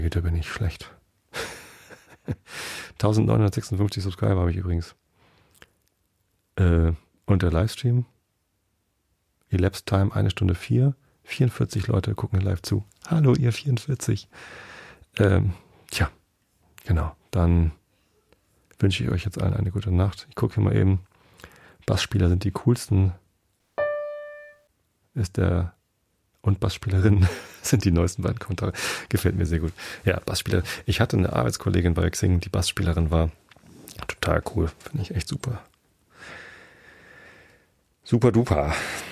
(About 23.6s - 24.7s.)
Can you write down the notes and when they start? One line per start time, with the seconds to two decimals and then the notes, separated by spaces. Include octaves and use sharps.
23.78 D5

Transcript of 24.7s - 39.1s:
Ist der und Bassspielerin sind die neuesten beiden Kommentare. Gefällt mir sehr gut. Ja, Bassspieler. Ich hatte eine Arbeitskollegin bei Xing, die Bassspielerin war. Total cool. Finde ich echt super. Super duper.